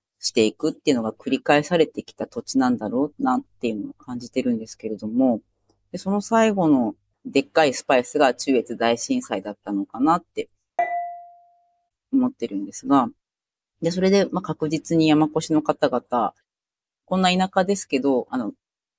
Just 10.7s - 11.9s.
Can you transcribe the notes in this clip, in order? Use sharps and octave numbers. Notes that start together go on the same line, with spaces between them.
F5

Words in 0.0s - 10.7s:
していくっていうのが繰り返されてきた土地なんだろうなっていうのを感じてるんですけれども、でその最後のでっかいスパイスが中越大震災だったのかなって